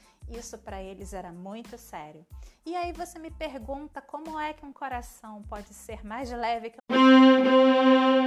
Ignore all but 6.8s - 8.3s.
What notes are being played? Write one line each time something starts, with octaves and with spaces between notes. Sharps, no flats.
C4
C4